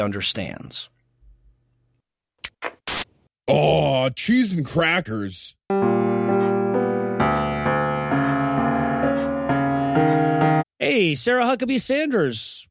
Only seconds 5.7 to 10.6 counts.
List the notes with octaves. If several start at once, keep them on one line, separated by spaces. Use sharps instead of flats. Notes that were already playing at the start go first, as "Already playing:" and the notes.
Already playing: G3
A#2
G3
B3
D2
D2
C#3
D#2
C#4
C#3
D#3
D#3